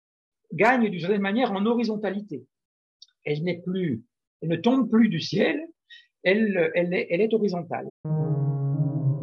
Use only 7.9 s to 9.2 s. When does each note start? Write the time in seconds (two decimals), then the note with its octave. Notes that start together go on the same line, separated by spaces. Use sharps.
8.05 D#3
8.20 C#3
8.73 D#3
8.84 C#3
8.96 C3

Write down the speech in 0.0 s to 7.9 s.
gagne d'une certaine manière en horizontalité. Elle n'est plus, elle ne tombe plus du ciel, elle, elle, est, elle est horizontale.